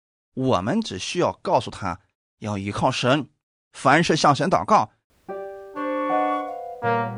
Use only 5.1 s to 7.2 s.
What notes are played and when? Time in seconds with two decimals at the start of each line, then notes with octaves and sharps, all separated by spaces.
5.28 G4 D5
5.76 D4 C5 C#5 C#6
6.09 B4 D#5 F#5
6.47 F5
6.83 A#2 G3 A#3 B3 C#5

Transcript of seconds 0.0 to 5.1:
我们只需要告诉他要依靠神，凡事向神祷告，